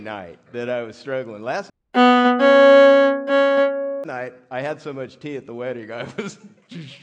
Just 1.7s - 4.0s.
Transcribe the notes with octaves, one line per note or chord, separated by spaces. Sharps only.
B3
C#4
C#4